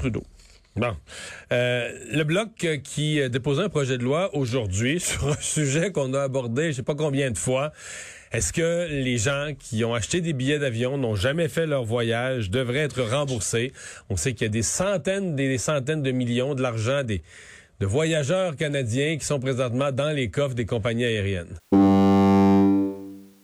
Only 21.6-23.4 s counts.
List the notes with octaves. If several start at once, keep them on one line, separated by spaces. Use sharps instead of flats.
G2